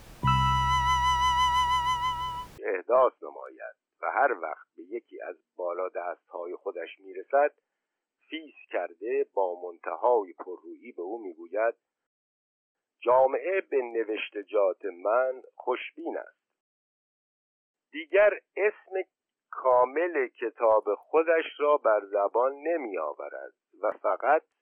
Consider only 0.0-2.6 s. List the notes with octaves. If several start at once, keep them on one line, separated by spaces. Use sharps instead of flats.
C2 B5 E6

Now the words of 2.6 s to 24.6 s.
احداث نماید. و هر وقت به یکی از بالا دستهای خودش می‌رسد فیس کرده با منتهای پررویی به او می‌گوید جامعه به نوشتجات من خوشبین است. دیگر اسم کامل کتاب خودش را بر زبان نمی آورد و فقط